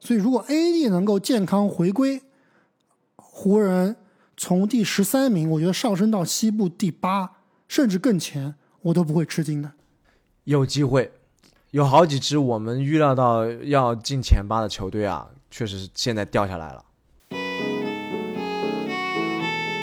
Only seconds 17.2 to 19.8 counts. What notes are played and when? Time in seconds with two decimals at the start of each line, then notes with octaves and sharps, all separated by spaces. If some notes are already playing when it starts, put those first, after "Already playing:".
17.31 F#2 B4
17.58 C#3 G#3 B3 D#4
17.83 G#2 A4
18.11 F#3 A3
18.35 F#2 G#4
18.62 D#3 A3 C#4
18.88 F#2 F#4
19.15 E3 A3 E4
19.41 E1 A4
19.67 G#3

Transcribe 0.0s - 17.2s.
所以如果 AD 能够健康回归，湖人从第十三名，我觉得上升到西部第八，甚至更前，我都不会吃惊的。有机会，有好几支我们预料到要进前八的球队啊，确实是现在掉下来了。